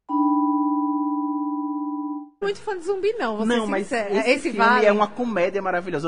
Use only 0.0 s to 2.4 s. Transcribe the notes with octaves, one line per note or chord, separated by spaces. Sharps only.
D4 D#4 G5 B5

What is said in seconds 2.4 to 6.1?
muito fã de zumbi, não. Vou Não, ser mas esse, esse filme vale. é uma comédia maravilhosa.